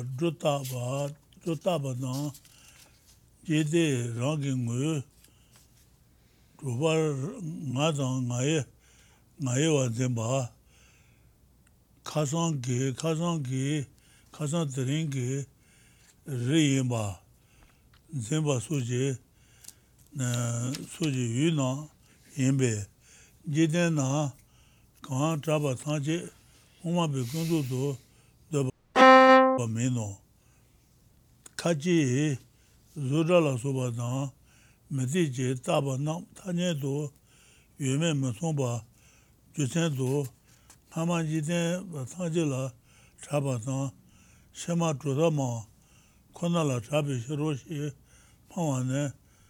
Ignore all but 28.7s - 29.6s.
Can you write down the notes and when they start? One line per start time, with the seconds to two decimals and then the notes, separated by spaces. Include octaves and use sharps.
28.96 C4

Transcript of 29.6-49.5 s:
bā mē nō. kaji zura la soba dang, midi je taba nam tanye do, yume mason ba, jusen do, hama jiten ba tanje la chaba dang, shema chuta ma, kona la chabi shiro shi, pawa ne,